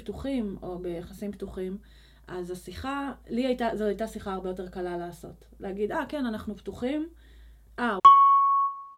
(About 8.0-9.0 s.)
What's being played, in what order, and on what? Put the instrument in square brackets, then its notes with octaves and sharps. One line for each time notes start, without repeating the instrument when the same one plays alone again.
[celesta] C#6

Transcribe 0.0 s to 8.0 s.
פתוחים או ביחסים פתוחים, אז השיחה, לי הייתה, זו הייתה שיחה הרבה יותר קלה לעשות. להגיד, אה, כן, אנחנו פתוחים, אה,